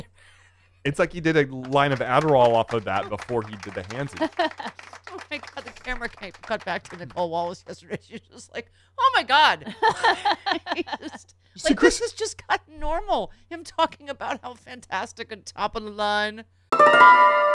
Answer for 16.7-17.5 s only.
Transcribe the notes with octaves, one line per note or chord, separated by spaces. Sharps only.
E6
D5
A#5
F5
B5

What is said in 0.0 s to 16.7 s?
It's like he did a line of Adderall off of that before he did the hands. Oh my god, the camera came, cut back to Nicolle Wallace yesterday. She's just like, oh my god. Just- See, like Chris- this has just gotten normal. Him talking about how fantastic and top of the line.